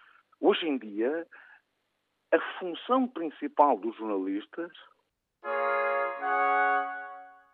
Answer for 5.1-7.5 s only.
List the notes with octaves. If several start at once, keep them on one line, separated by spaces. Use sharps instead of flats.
A#3 F4 G#4 C#5 F5
C#4 G#4 C#5 F#5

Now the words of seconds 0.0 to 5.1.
Hoje em dia, a função principal dos jornalistas